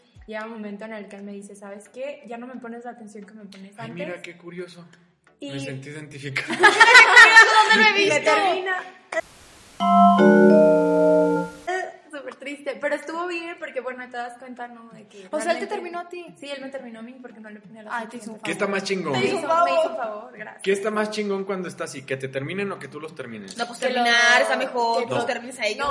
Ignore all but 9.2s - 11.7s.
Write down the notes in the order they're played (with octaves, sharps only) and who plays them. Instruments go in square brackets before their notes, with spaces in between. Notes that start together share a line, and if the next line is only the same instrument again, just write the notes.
[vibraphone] G3 F5 E6 [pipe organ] B5 C6
[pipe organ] F3 D4 A#4 [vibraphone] G#3 F#4 D5
[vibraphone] D#5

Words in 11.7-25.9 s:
Súper triste, pero estuvo bien porque bueno, te das cuenta, ¿no? De que O sea, él te terminó a ti. Sí, él me terminó a mí porque no le ponía la Ay, te hizo un ¿Qué está más chingón? Me hizo, un favor. me hizo un favor, gracias. ¿Qué está más chingón cuando está así? ¿Que te terminen o que tú los termines? No, pues Que lo- terminar está mejor, que que los no. termines a ellos.